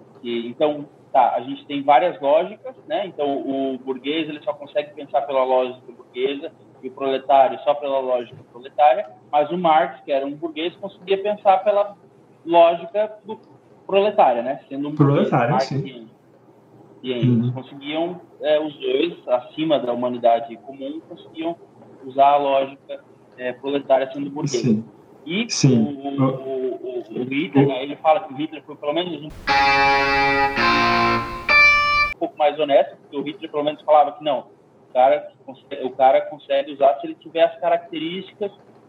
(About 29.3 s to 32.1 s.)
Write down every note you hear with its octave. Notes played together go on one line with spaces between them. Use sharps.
C#4 G#4
A#2 C5
D5